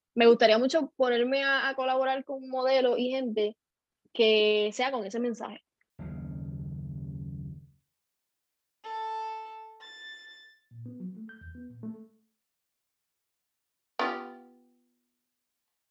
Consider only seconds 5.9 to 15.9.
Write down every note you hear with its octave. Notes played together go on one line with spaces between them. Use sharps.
F#1 D#2 C#3
A4
A6
A#2
B3
F#3
A3
G6
E2
B3
A#2
A3
B3 F4 G4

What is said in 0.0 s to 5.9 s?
me gustaría mucho ponerme a, colaborar con modelos y gente que sea con ese mensaje.